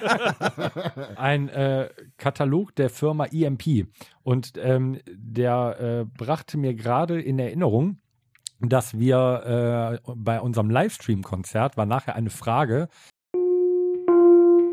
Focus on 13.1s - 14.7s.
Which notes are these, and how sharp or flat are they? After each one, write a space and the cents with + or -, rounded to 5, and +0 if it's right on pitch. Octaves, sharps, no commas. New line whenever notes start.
F4 +45
F4 -15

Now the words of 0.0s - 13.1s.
ein äh, Katalog der Firma EMP. Und ähm, der äh, brachte mir gerade in Erinnerung, dass wir äh, bei unserem Livestream-Konzert war nachher eine Frage,